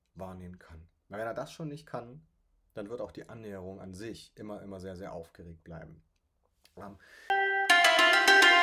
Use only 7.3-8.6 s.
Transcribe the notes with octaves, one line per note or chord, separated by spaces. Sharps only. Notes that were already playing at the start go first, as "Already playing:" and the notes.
Already playing: G4
F4
E4
F4
G4
G4
F4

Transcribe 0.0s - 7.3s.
wahrnehmen kann. Weil wenn er das schon nicht kann, dann wird auch die Annäherung an sich immer, immer sehr, sehr aufgeregt bleiben. Ähm,